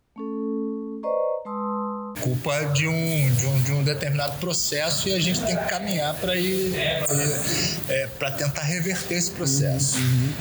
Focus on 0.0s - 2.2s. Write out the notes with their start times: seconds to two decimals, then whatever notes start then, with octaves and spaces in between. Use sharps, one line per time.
0.16 A3 C#4 A4
1.03 B4 C5 D5 D#5 A#5 C#6
1.45 G#3 B4 A5 C6 D#6 E6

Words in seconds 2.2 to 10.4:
culpa de um, de um, de um determinado processo e a gente tem que caminhar para ir é, é, para tentar reverter esse processo, uhum.